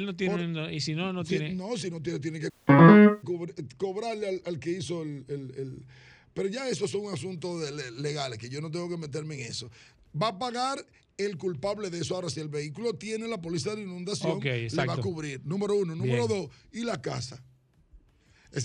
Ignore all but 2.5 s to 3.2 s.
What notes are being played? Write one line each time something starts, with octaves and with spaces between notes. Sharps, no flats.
C#3
E3
G#3